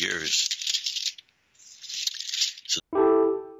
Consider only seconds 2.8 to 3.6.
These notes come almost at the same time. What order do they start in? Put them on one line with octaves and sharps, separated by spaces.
E4 G4 A4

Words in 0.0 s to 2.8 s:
years. So